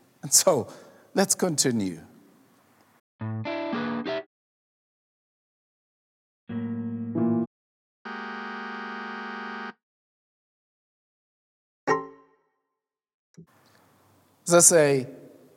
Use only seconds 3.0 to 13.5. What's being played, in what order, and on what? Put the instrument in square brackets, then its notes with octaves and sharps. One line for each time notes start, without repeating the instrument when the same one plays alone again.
[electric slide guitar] A2
D4 E4
A#3 D4 G#4 A4 B4
D#4 G4 D5 E5
A2 F#3 A#3
[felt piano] A#2 E3
[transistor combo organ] G#3 A#3 F#4 G4
[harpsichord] C#4 G4 A4 A#5 C6